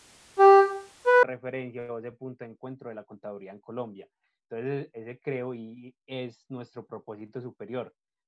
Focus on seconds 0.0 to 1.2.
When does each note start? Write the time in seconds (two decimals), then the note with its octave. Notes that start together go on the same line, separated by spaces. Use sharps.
0.39 G4
1.06 B4